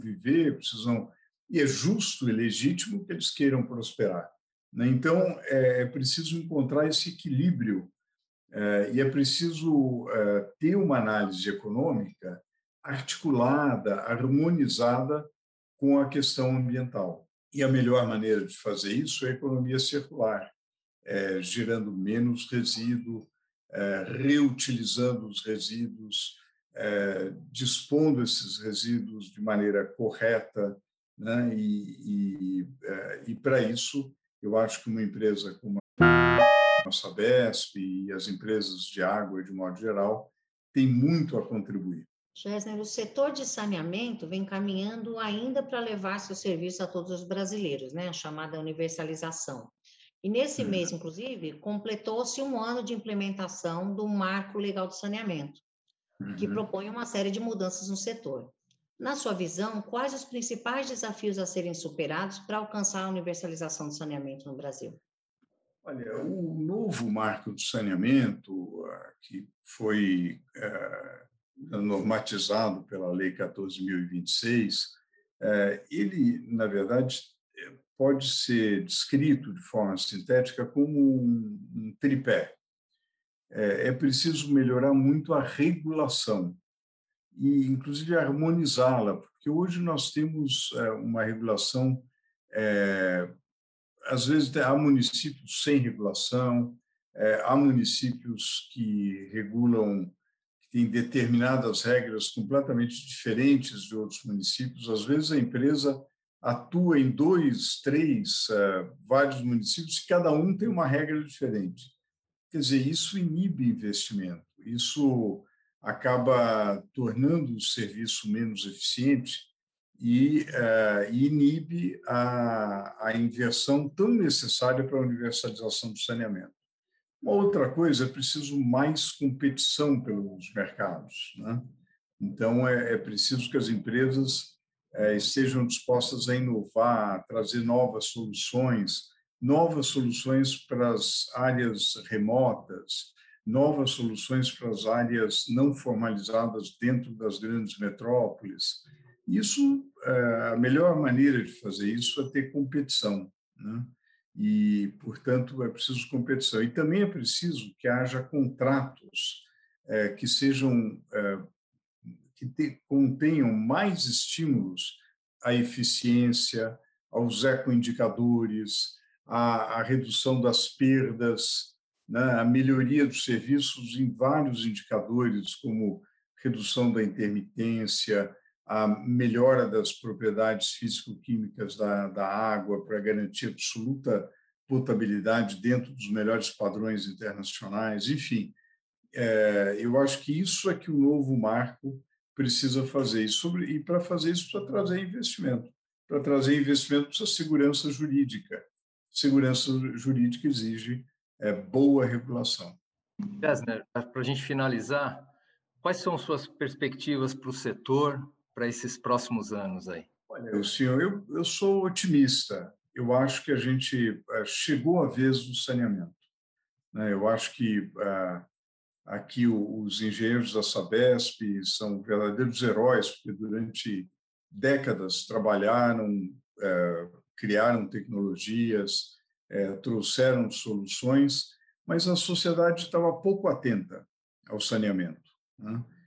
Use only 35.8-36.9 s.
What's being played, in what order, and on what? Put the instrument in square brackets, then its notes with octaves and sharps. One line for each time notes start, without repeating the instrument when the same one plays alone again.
[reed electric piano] E2 F4 F6 [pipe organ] B2
[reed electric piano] D5 G#5 [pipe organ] D#5